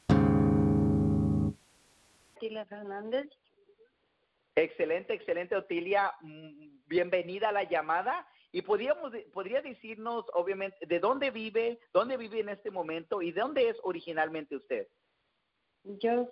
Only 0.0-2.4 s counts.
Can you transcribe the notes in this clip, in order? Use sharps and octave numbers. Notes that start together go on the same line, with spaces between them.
D#2 G#2 C#3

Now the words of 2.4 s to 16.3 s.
Otilia Fernández. Excelente, excelente, Otilia. Mm, bienvenida a la llamada. Y podríamos, podría decirnos, obviamente, de dónde vive, dónde vive en este momento y de dónde es originalmente usted. Yo